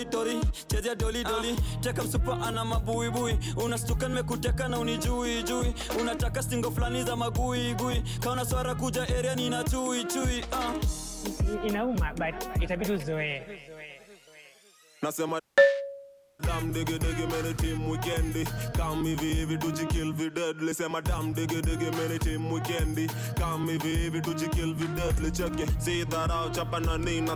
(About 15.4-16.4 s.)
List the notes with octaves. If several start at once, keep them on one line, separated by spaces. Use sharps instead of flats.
C#5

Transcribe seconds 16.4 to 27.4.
dam digi digi meni tim wikendi kam hivi hivi tujikill videdli sema dam digi digi meni tim wikendi kam hivi hivi tujikill videdli cheke si dharau chapa na nina